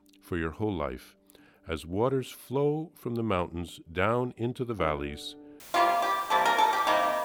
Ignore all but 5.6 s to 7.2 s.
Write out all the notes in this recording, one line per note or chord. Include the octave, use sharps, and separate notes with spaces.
C3 G3 A#3 F4
G4
C3 G3 A#3 A4
A#4
A4
G4
C3 G3 A#3 D#4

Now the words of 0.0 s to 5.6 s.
for your whole life. As waters flow from the mountains down into the valleys,